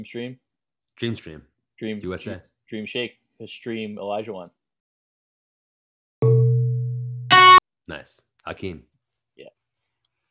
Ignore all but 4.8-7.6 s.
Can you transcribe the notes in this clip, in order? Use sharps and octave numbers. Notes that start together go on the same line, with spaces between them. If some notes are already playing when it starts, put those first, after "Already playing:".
B2
F#4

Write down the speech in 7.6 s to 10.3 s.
Nice. Hakeem. Yeah.